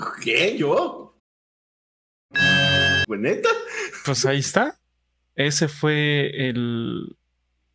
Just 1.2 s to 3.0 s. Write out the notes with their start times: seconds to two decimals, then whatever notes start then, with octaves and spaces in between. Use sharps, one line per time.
2.36 F#2 C#3 G6 G#6 E7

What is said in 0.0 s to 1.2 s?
¿Qué? ¿Yo?